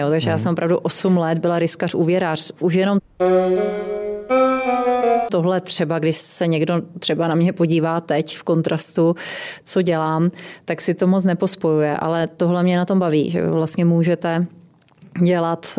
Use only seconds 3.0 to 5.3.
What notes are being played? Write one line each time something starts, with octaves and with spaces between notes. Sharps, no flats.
F#3
G#3
C4
B3
B3
A#3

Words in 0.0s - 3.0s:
jo, takže mm. já mhm. jsem opravdu 8 let byla riskař úvěrář. Už jenom